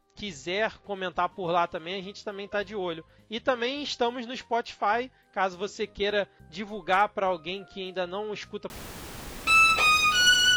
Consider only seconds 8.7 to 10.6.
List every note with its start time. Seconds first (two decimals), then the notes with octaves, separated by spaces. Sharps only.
9.47 E6
9.79 D#6
10.14 F#6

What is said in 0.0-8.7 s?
quiser comentar por lá também, a gente também está de olho. E também estamos no Spotify, caso você queira divulgar para alguém que ainda não escuta